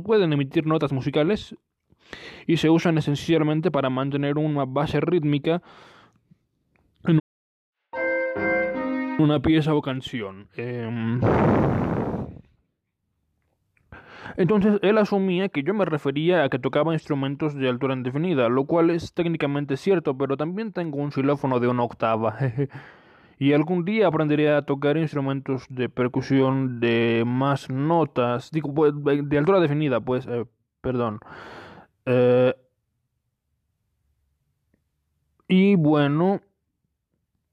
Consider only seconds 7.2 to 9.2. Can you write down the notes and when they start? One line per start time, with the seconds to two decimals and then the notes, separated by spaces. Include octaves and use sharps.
7.93 E4 C5 A#5
8.36 A1 G3 C5
8.74 C4 D#4